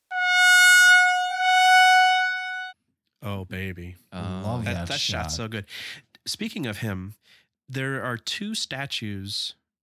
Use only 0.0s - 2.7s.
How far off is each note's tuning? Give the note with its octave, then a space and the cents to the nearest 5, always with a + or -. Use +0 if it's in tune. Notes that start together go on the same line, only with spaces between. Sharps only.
F#5 -30
F#5 +0